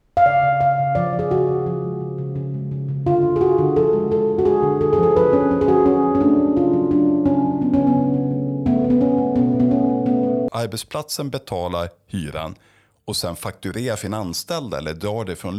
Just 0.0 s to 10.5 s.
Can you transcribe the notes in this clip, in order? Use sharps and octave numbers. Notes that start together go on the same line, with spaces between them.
F5
C#3 D5
C#3
C#3 F5
C#3
F3 D5
F3
G#4
C#3 F#4
C#3
F3
G#3
C#3
C#3
C#3
G#3
C#3
C#3
D3 F4
D3
G#4
D3 F#4
D3
F3 A4
G#3
G#3 A4
G#3
F#4
G#3 G#4
D3
D3 A4
G#4
F3 A4
D3 B4
D3 C#4
F3 C#4
G#4
D3 F#4
F#3 C#4
F#3
C#4
A3 D4
A3
C#3 F4
F#3
A3 D4
A3
C#3 C#4
F#3
F#3 B3
C#3 C#4
B3
C#3
C#3
A3
F#3
A3 B3
A3
B3
A3 C#4
A3
B2 B3
B2
B3
A3 C#4
A3
A3 B3
A3